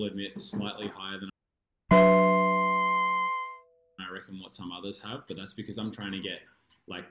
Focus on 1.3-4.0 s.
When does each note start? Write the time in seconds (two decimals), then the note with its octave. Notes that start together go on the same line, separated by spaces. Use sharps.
1.91 F#3 D4 B4 E5 C6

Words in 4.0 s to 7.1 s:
I reckon what some others have, but that's because I'm trying to get like